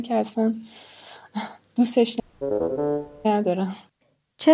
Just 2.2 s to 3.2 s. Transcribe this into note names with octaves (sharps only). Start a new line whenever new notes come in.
C#3
G#2
E2
C3
D3